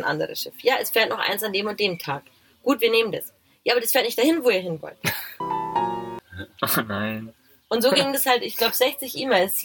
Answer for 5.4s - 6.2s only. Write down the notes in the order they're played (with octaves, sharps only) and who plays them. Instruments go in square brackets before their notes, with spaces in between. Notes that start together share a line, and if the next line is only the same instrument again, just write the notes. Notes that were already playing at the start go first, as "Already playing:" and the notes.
Already playing: [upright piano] C3 E3 G3 B5
A5 B5
A#2 F#3 G#5 A#5